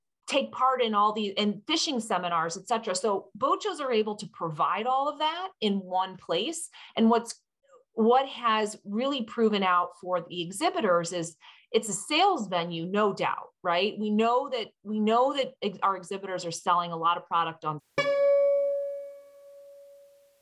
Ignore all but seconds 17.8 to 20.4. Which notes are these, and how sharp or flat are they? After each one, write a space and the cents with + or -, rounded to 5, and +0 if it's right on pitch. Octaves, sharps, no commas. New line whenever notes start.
C#5 +30